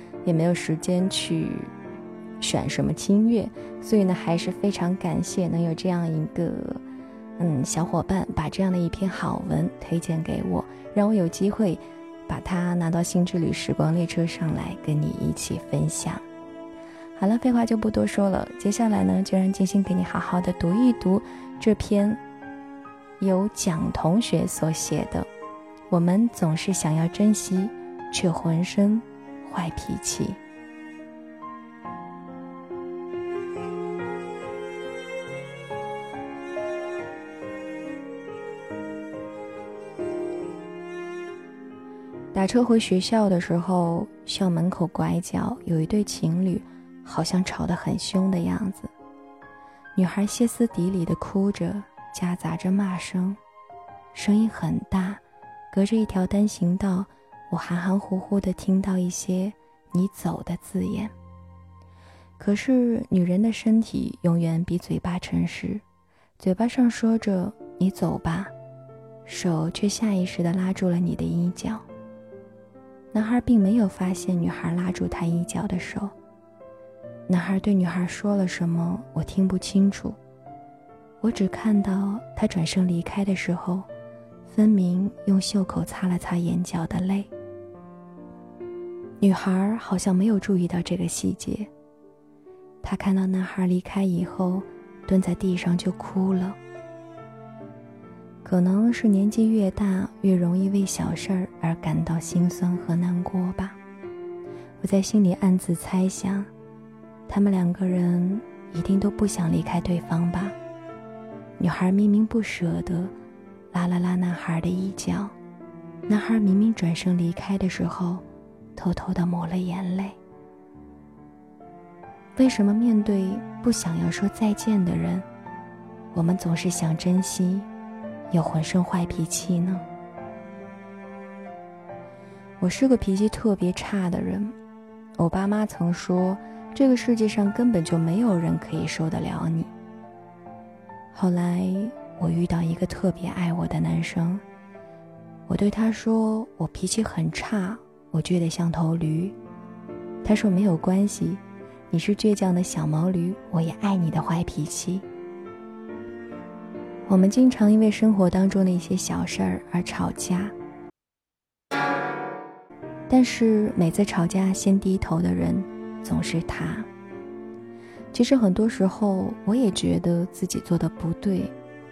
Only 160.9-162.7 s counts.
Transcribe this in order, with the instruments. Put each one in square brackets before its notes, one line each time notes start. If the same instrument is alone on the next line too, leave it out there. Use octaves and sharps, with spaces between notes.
[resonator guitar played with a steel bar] D3 E3 F#3 G3 A#3 C#4